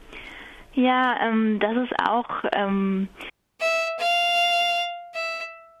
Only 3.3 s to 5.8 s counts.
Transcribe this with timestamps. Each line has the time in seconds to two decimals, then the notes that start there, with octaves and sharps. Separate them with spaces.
3.60 E5
3.99 F5
5.14 E5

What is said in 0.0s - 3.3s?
Ja, ähm, das ist auch ähm,